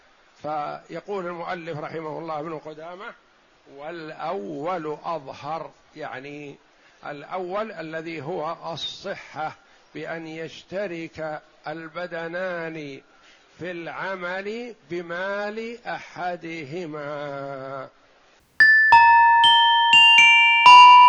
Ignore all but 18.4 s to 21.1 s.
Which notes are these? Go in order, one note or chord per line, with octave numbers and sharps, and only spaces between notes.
A6
A#5
G7
F7
D7
B5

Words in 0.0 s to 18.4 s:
فيقول المؤلف رحمه الله ابن قدامة والأول أظهر يعني الأول الذي هو الصحة بأن يشترك البدنان في العمل بمال أحدهما.